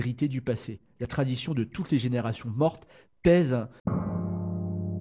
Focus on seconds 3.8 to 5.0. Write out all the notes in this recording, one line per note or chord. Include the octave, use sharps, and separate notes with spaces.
G2 F3 G3 G#3